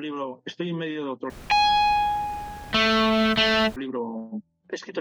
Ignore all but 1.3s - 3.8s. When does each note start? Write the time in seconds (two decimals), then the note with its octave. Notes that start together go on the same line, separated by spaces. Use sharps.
1.51 G#5
2.74 A3
3.37 A3